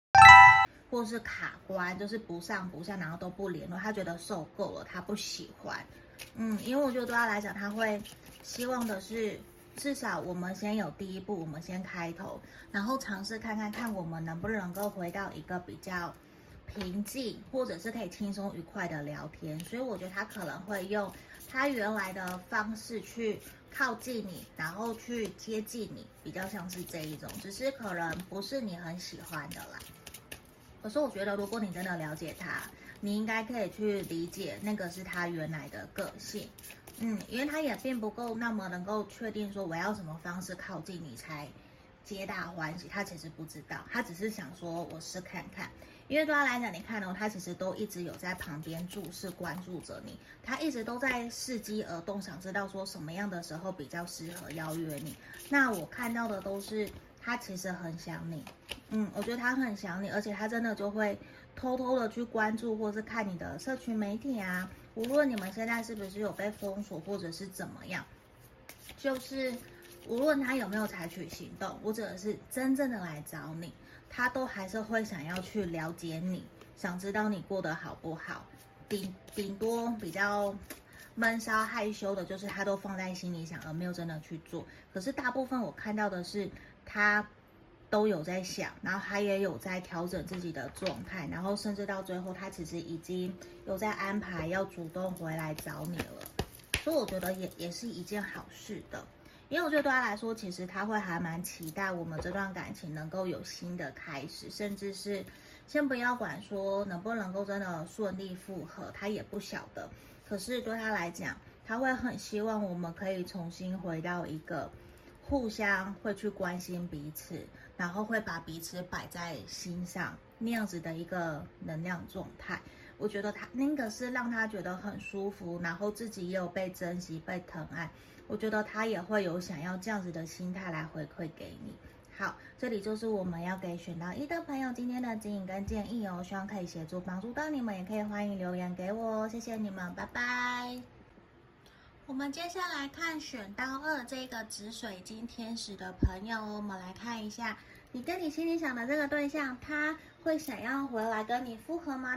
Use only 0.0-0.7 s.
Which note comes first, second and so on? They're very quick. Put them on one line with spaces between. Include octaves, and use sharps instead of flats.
G5 A5 E6 B6 B5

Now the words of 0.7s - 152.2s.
或是卡关，就是不上不下，然后都不联络。他觉得受够了，他不喜欢。嗯，因为我觉得对他来讲，他会希望的是，至少我们先有第一步，我们先开头，然后尝试看看看我们能不能够回到一个比较平静，或者是可以轻松愉快的聊天。所以我觉得他可能会用他原来的方式去靠近你，然后去接近你，比较像是这一种，只是可能不是你很喜欢的啦。可是我觉得，如果你真的了解他，你应该可以去理解那个是他原来的个性，嗯，因为他也并不够那么能够确定说我要什么方式靠近你才皆大欢喜，他其实不知道，他只是想说我试看看，因为对他来讲，你看哦，他其实都一直有在旁边注视关注着你，他一直都在伺机而动，想知道说什么样的时候比较适合邀约你。那我看到的都是他其实很想你，嗯，我觉得他很想你，而且他真的就会。偷偷的去关注或是看你的社群媒体啊，无论你们现在是不是有被封锁或者是怎么样，就是无论他有没有采取行动，或者是真正的来找你，他都还是会想要去了解你，想知道你过得好不好。顶顶多比较闷骚害羞的，就是他都放在心里想，而没有真的去做。可是大部分我看到的是他。都有在想，然后他也有在调整自己的状态，然后甚至到最后，他其实已经有在安排要主动回来找你了，所以我觉得也也是一件好事的，因为我觉得对他来说，其实他会还蛮期待我们这段感情能够有新的开始，甚至是先不要管说能不能够真的顺利复合，他也不晓得，可是对他来讲，他会很希望我们可以重新回到一个。互相会去关心彼此，然后会把彼此摆在心上，那样子的一个能量状态。我觉得他那个是让他觉得很舒服，然后自己也有被珍惜、被疼爱。我觉得他也会有想要这样子的心态来回馈给你。好，这里就是我们要给选到一的朋友今天的指引跟建议哦，希望可以协助帮助到你们，也可以欢迎留言给我哦，谢谢你们，拜拜。我们接下来看选到二这个紫水晶天使的朋友，我们来看一下。你跟你心里想的这个对象，他会想要回来跟你复合吗？